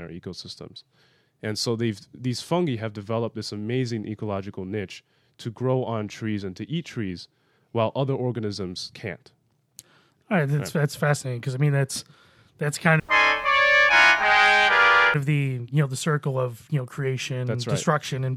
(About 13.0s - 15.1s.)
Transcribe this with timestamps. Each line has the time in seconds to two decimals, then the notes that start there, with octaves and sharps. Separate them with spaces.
13.10 C#4 D#4 A4 D5 G#5 C6
13.45 C#5 D5
13.90 D4 E4 F4 F#5 G#5 A#5
14.20 G#3 G5
14.69 F4 G4 G#4 A#4 B4 D5